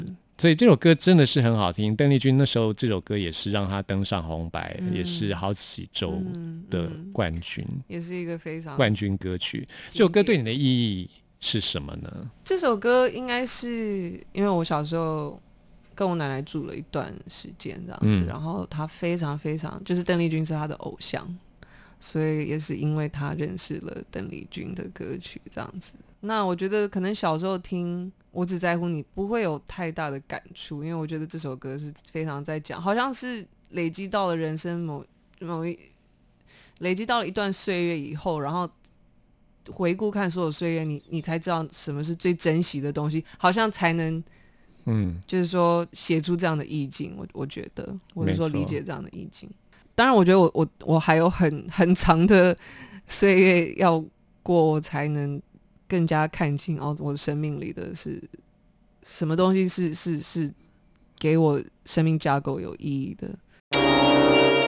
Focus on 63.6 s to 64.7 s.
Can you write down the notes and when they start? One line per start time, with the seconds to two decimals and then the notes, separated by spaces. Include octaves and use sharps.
63.73 C2 C#3 D4 A#4